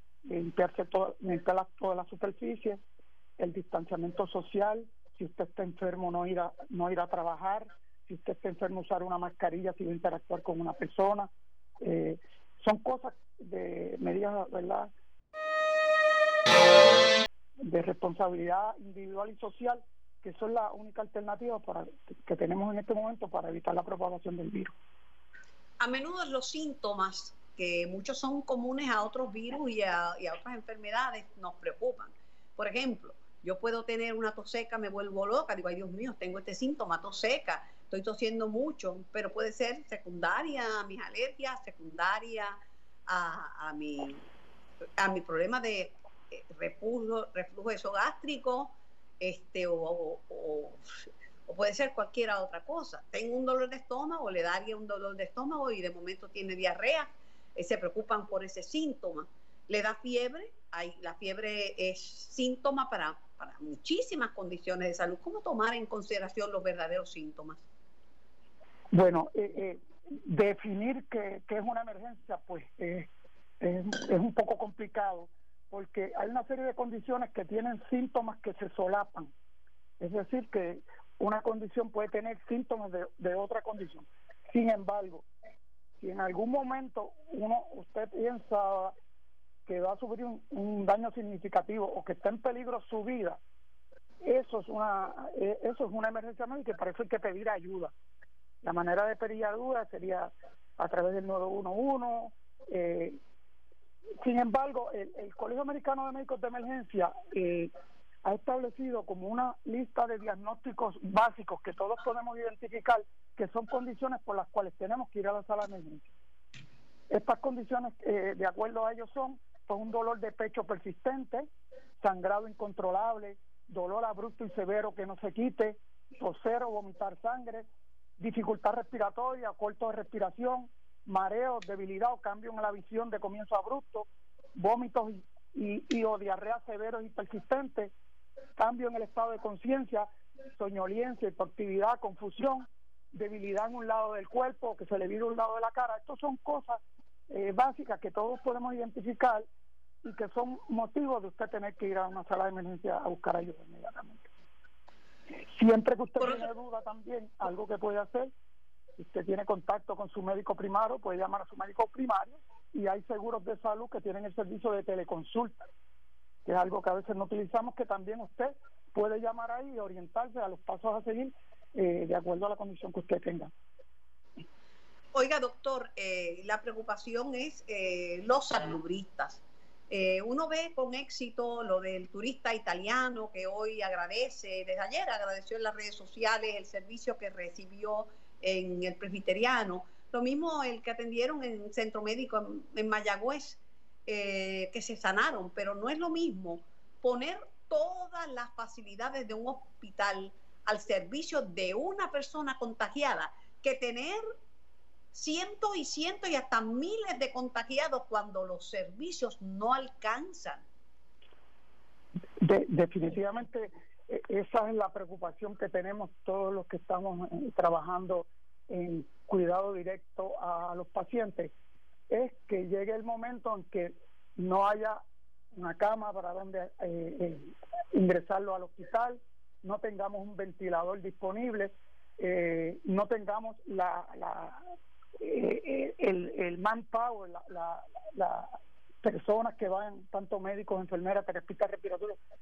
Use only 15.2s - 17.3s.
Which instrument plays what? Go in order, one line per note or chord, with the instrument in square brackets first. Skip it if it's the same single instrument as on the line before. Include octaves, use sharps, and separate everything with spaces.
[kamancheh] D#5
[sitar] A#2 F3 [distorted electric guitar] A3 [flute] C5